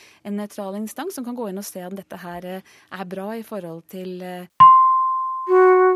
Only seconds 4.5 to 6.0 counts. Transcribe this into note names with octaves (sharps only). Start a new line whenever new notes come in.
C6
F#4